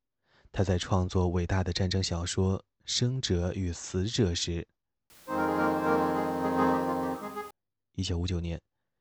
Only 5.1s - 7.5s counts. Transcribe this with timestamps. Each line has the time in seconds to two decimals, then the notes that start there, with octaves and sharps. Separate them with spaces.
5.27 F2 D#3 G#3 C4 D#4 C5
5.37 A#4
5.47 G#4
5.58 A#3 A#4
5.76 C5
5.86 A#3 A#4
6.14 G#3 G#4
6.43 G#3 G#4
6.58 G#3 G#4
6.72 G4
6.87 F4
7.02 G4
7.21 G#3 G#4
7.35 G#4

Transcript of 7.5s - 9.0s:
，1959年，